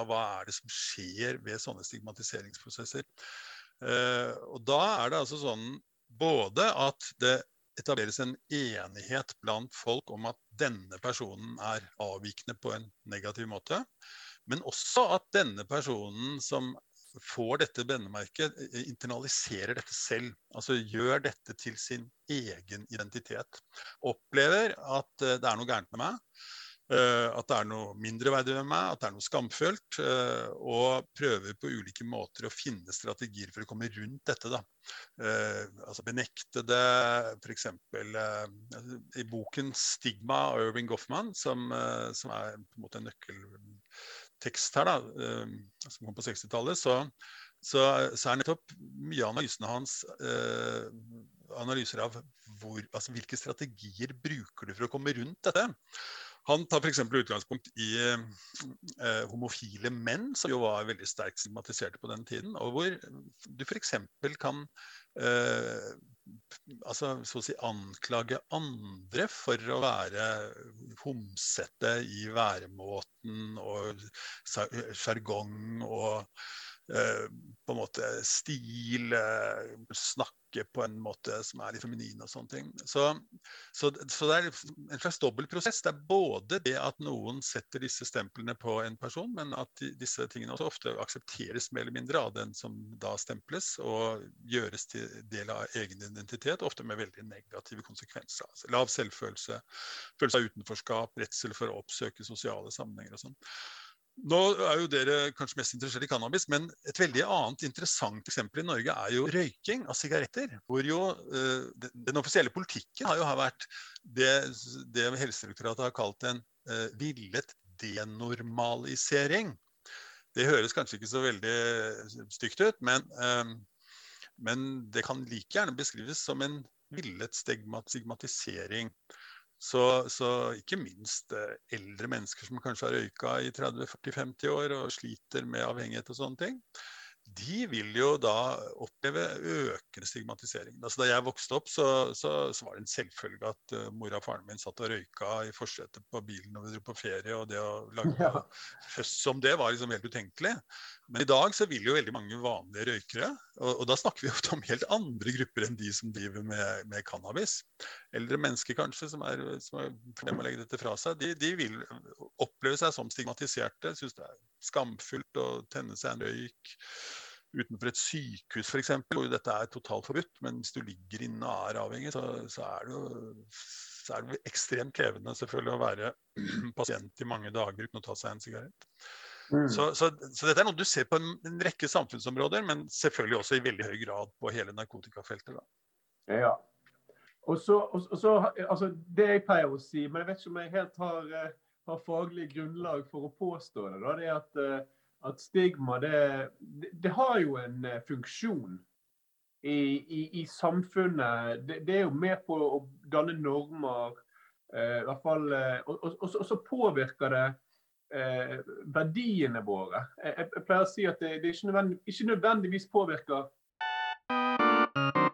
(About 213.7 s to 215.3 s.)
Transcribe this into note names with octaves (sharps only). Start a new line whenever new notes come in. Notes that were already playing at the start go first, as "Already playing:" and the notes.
F#5 A5
B3 D#5 G5
A3 A#3 D4 F4 D5 F#5
C#3 D#5 F6
D#3 F#3 C4 D4 A#4 C5